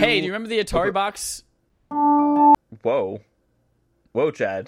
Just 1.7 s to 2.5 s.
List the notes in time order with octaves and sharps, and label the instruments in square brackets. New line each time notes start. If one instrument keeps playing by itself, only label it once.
[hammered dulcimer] D4
D6
A5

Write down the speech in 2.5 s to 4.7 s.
Whoa. Whoa, Chad.